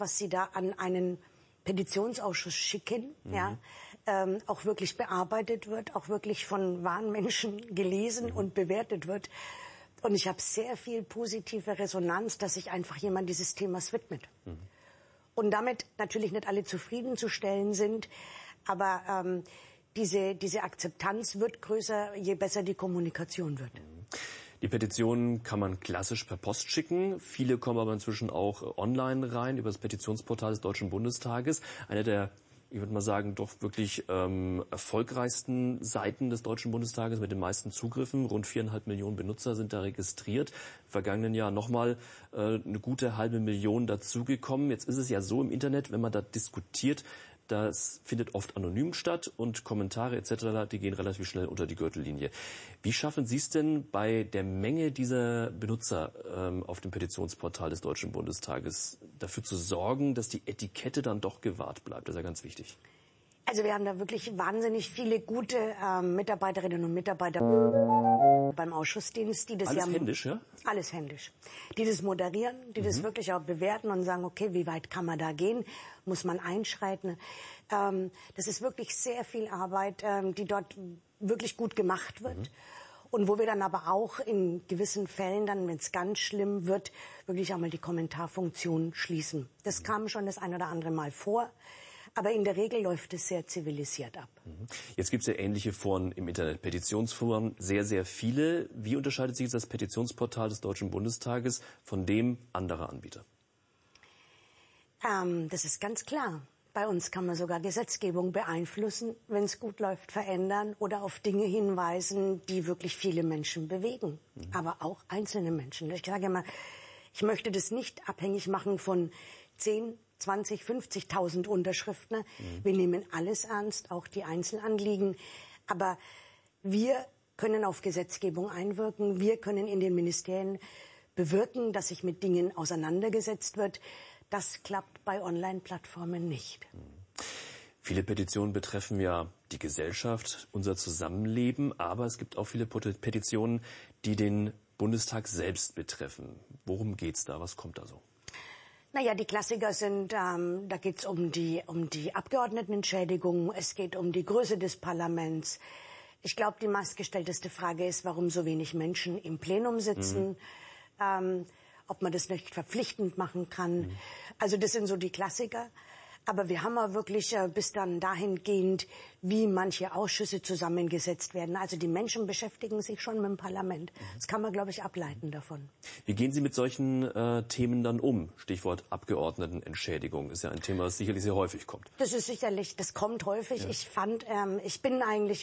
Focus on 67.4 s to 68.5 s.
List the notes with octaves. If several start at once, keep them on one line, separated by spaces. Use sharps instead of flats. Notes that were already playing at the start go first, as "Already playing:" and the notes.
Already playing: A#2
A4
A#2 C#5
A5
G5
C#3 F5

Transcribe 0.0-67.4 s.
was sie da an einen Petitionsausschuss schicken, mhm. ja, ähm, auch wirklich bearbeitet wird, auch wirklich von wahren Menschen gelesen mhm. und bewertet wird. Und ich habe sehr viel positive Resonanz, dass sich einfach jemand dieses Themas widmet. Mhm. Und damit natürlich nicht alle zufriedenzustellen sind, aber ähm, diese, diese Akzeptanz wird größer, je besser die Kommunikation wird. Mhm. Die Petitionen kann man klassisch per Post schicken. Viele kommen aber inzwischen auch online rein über das Petitionsportal des Deutschen Bundestages. Einer der ich würde mal sagen, doch wirklich ähm, erfolgreichsten Seiten des Deutschen Bundestages mit den meisten Zugriffen. Rund viereinhalb Millionen Benutzer sind da registriert. Im vergangenen Jahr nochmal äh, eine gute halbe Million dazugekommen. Jetzt ist es ja so im Internet, wenn man da diskutiert, das findet oft anonym statt und Kommentare etc., die gehen relativ schnell unter die Gürtellinie. Wie schaffen Sie es denn bei der Menge dieser Benutzer ähm, auf dem Petitionsportal des Deutschen Bundestages dafür zu sorgen, dass die Etikette dann doch gewahrt bleibt? Das ist ja ganz wichtig. Also wir haben da wirklich wahnsinnig viele gute ähm, Mitarbeiterinnen und Mitarbeiter